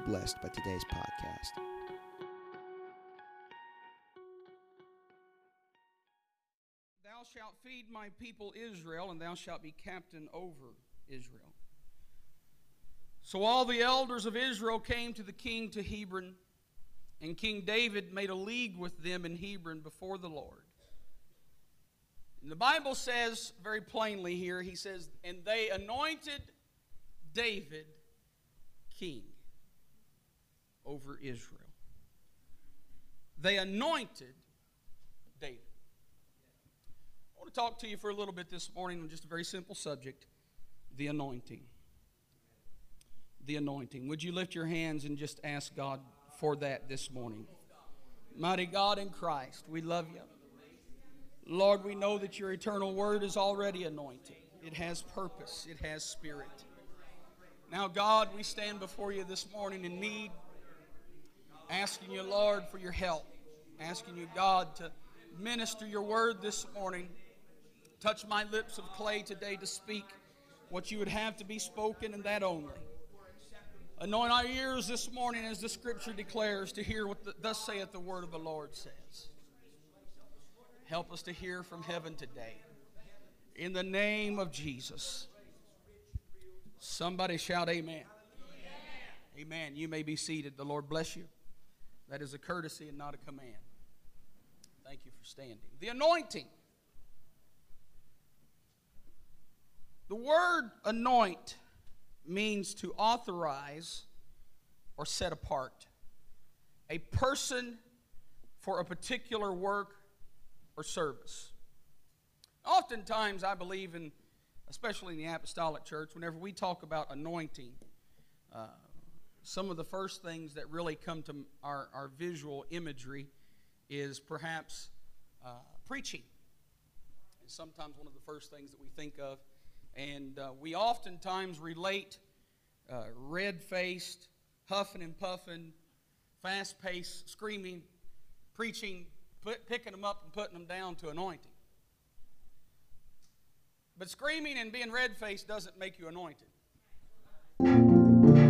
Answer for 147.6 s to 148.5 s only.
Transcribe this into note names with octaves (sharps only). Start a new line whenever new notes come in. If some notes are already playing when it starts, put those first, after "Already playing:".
Already playing: F2 F3 C4
A#2
F3 F4
A#2
D3 F3 D4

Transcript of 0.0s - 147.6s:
blessed by today's podcast. Thou shalt feed my people Israel, and thou shalt be captain over Israel. So all the elders of Israel came to the king to Hebron, and King David made a league with them in Hebron before the Lord. And the Bible says very plainly here, he says, and they anointed David king over Israel. They anointed David. I want to talk to you for a little bit this morning on just a very simple subject the anointing the anointing. Would you lift your hands and just ask God for that this morning? Mighty God in Christ, we love you. Lord, we know that your eternal word is already anointed. It has purpose, it has spirit. Now, God, we stand before you this morning in need, asking you, Lord, for your help, asking you, God, to minister your word this morning. Touch my lips of clay today to speak what you would have to be spoken and that only. Anoint our ears this morning as the scripture declares to hear what the, thus saith the word of the Lord says. Help us to hear from heaven today. In the name of Jesus. Somebody shout amen. amen. Amen. You may be seated. The Lord bless you. That is a courtesy and not a command. Thank you for standing. The anointing. The word anoint means to authorize or set apart. A person for a particular work or service. Oftentimes, I believe in, especially in the apostolic church, whenever we talk about anointing, uh, some of the first things that really come to our, our visual imagery is perhaps uh, preaching. It's sometimes one of the first things that we think of. And uh, we oftentimes relate uh, red faced, huffing and puffing, fast paced, screaming, preaching, put, picking them up and putting them down to anointing. But screaming and being red faced doesn't make you anointed.